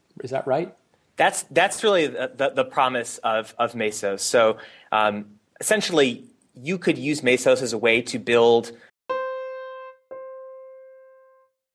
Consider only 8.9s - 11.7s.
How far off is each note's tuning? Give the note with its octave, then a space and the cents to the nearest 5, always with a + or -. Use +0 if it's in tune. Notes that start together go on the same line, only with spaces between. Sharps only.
C5 -10
C5 +5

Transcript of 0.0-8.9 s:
is that right? That's that's really the, the, the promise of, of Mesos. So um, essentially, you could use Mesos as a way to build